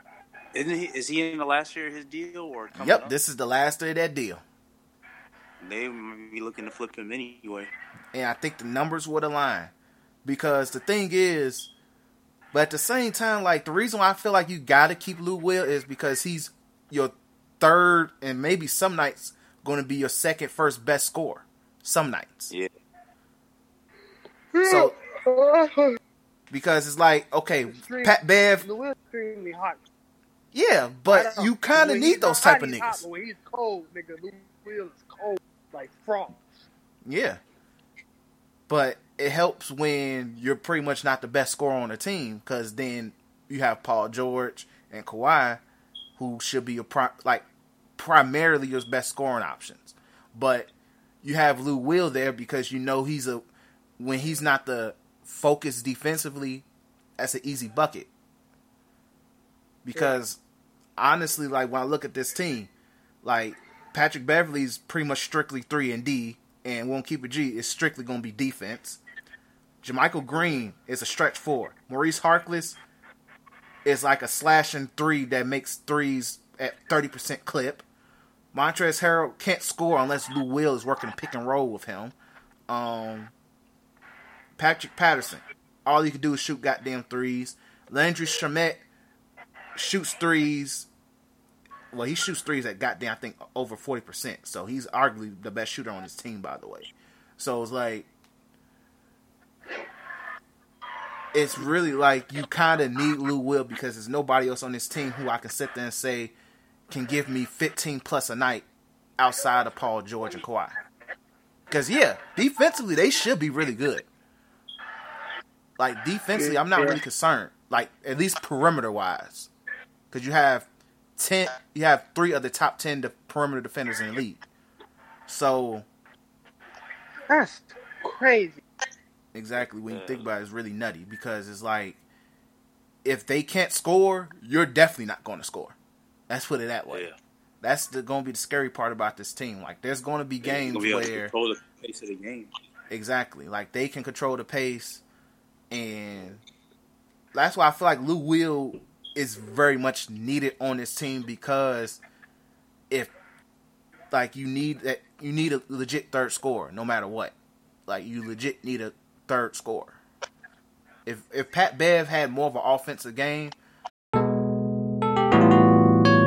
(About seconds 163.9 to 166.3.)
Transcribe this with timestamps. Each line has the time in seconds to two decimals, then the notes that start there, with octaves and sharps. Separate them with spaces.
164.14 B2 G#3 B3 A4
165.02 A4
165.16 G4
165.31 A2 E3 G3 B3 F#4
165.41 F4
165.51 F#4
166.05 C#5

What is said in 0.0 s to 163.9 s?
Isn't he? Is he in the last year of his deal or? Coming Yep, up? this is the last day of that deal. They might be looking to flip him anyway. and I think the numbers would align. Because the thing is, but at the same time, like the reason why I feel like you gotta keep Lou Will is because he's your third and maybe some nights going to be your second first best score. Some nights. Yeah. So because it's like okay, Pat Bev, Lou Will's extremely hot. yeah, but you kind of need those type of he's hot, niggas. when he's cold, nigga, Lou Will is cold like frost. Yeah. But it helps when you're pretty much not the best scorer on the team because then you have Paul George and Kawhi, who should be your pri- like primarily your best scoring options. But you have Lou Will there because you know he's a when he's not the focus defensively, that's an easy bucket. Because honestly, like when I look at this team, like Patrick Beverley's pretty much strictly three and D, and won't keep a G is strictly going to be defense. JaMychal Green is a stretch four. Maurice Harkless is like a slashing three that makes threes at thirty percent clip. Montrezl Harrell can't score unless Lou Will is working a pick and roll with him. Um, Patrick Patterson, all he can do is shoot goddamn threes. Landry Shamet shoots threes well, he shoots threes at goddamn I think over forty percent. So he's arguably the best shooter on his team, by the way. So it's like it's really like you kind of need Lou Will because there's nobody else on this team who I can sit there and say can give me fifteen plus a night outside of Paul George and Kawhi. Because yeah, defensively they should be really good. Like defensively, I'm not really concerned. Like at least perimeter wise, because you have ten, you have three of the top ten de- perimeter defenders in the league. So That's crazy. exactly when you think about it, it's really nutty because it's like if they can't score, you're definitely not going to score. Let's put it that way. Yeah. That's going to be the scary part about this team. Like there's going to be games be where control the pace of the game. Exactly. Like they can control the pace, and that's why I feel like Lou Will is very much needed on this team because if like you need that you need a legit third scorer no matter what. Like you legit need a third scorer. If if Pat Bev had more of an offensive game,